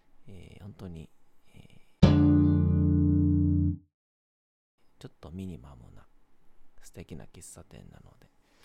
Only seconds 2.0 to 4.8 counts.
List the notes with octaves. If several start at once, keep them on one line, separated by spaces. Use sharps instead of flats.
F2 D3 G#3 D4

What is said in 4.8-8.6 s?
ちょっとミニマムな素敵な喫茶店なので、